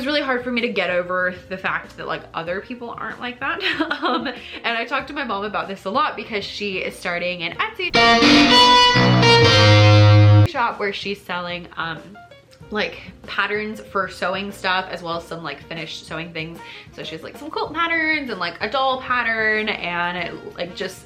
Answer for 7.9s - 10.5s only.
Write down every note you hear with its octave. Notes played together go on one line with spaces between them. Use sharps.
A#4 F5
B3 D4
B4
B1
A#4
G#2 C5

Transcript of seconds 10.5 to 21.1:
shop where she's selling um, like patterns for sewing stuff as well as some like finished sewing things. So she has like some quilt patterns and like a doll pattern and like just